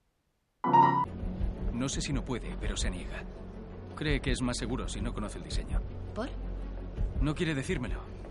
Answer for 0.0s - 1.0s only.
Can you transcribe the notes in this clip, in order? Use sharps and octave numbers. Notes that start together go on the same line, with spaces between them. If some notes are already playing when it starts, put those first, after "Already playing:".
C#3 F3 B3 B5
A#5
B5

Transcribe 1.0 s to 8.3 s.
No sé si no puede, pero se niega. Cree que es más seguro si no conoce el diseño. ¿Por? No quiere decírmelo,